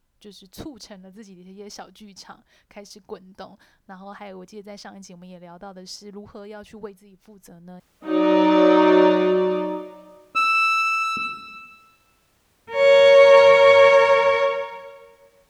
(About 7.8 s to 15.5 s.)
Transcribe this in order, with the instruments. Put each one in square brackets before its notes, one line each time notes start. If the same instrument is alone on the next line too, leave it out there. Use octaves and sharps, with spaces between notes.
[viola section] F#3 D#4 D5
[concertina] E6
[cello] A#4 C#5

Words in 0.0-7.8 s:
就是促成了自己的一些小剧场开始滚动，然后还有我记得在上一集我们也聊到的是如何要去为自己负责呢？